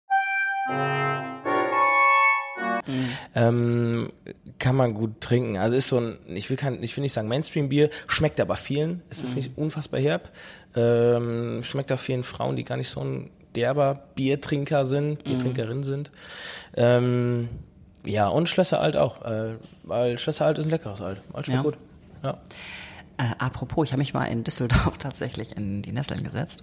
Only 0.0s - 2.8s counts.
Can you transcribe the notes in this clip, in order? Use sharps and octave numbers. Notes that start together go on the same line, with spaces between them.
G5
F#2 A2 C#3 C4
C2 A2 D4 F4 A#4 C#5
C#5 G#5 A5 B5 C#6
A#2 G3 A#3 C#4 F#4